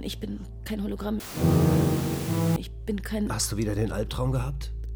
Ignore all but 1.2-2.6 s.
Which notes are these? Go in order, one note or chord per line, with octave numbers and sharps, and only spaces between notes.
F#1 E2 D#3
G#2 E3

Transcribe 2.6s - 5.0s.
Ich bin kein. Hast du wieder den Albtraum gehabt?